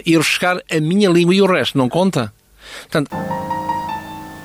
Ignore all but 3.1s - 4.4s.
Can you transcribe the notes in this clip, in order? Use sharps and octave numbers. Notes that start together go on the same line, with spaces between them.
G#1 F#2 D#3 G#3 C4 A5
A#5
A#5
A#5
A5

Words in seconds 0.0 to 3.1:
e riscar a minha língua e o resto não conta. Portanto,